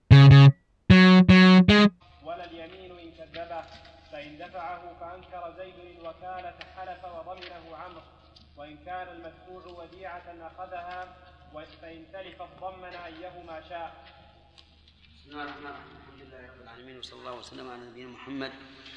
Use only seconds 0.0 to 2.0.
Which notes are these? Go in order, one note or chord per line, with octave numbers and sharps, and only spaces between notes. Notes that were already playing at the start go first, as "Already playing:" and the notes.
C#3
C#3
F#3
F#3
G#3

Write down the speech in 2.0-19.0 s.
ولا اليمين إن كذبه. فإن دفعه فأنكر زيد الوكالة حلف وضمنه عمرو. وإن كان المدفوع وديعة أخذها فإن تلفت ضمن أيهما شاء. بسم الله الرحمن الرحيم. الحمد لله رب العالمين وصلى الله وسلم على نبينا محمد